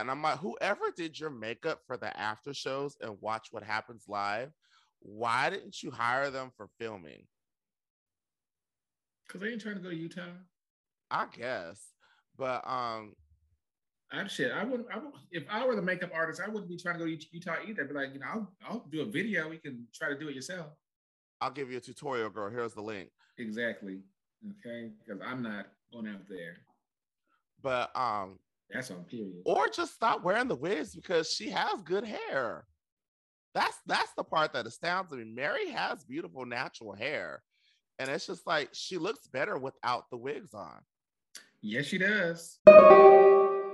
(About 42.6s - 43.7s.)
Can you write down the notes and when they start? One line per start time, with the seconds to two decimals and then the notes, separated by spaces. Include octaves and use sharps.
42.67 D#5
42.78 C#5
42.90 G4